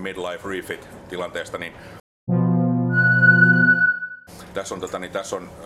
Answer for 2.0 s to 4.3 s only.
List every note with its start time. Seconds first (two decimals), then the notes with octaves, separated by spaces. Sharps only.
2.27 B2 F3
2.92 F#6